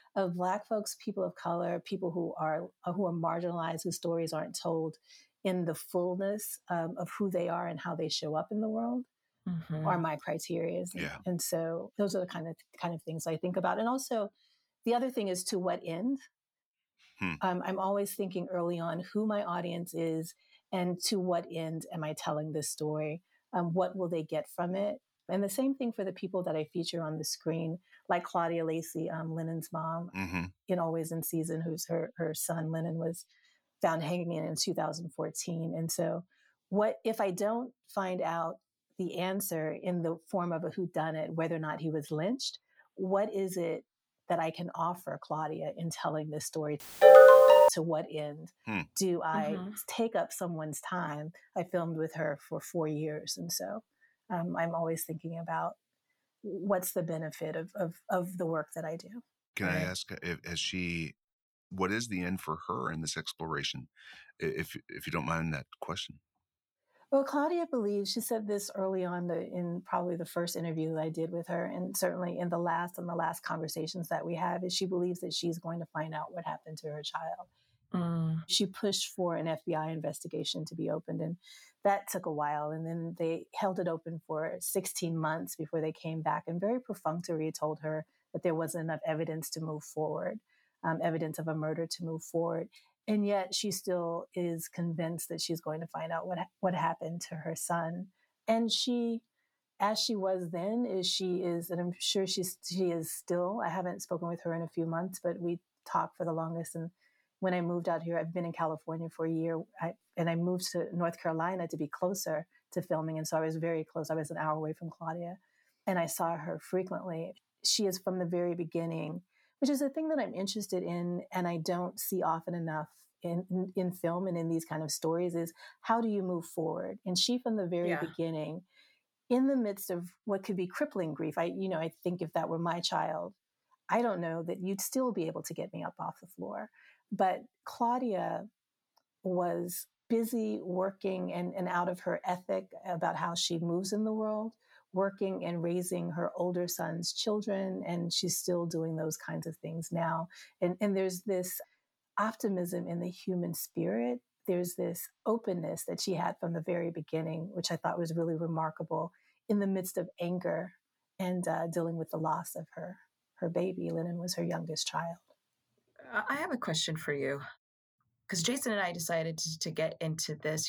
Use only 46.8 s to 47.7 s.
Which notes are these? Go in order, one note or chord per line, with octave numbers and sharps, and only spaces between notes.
A4 C5 D5 G5
D#6 F#6
C6
D5 A#5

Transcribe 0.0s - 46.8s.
of Black folks, people of color, people who are who are marginalized, whose stories aren't told in the fullness um, of who they are and how they show up in the world mm-hmm. are my criteria. Yeah. And so those are the kind of kind of things I think about. And also the other thing is to what end? Hmm. Um, I'm always thinking early on who my audience is and to what end am I telling this story? Um, what will they get from it? And the same thing for the people that I feature on the screen, like Claudia Lacy, um, Lennon's mom, mm-hmm. in Always in Season, who's her her son Lennon was found hanging in 2014. And so, what if I don't find out the answer in the form of a whodunit, whether or not he was lynched? What is it that I can offer Claudia in telling this story?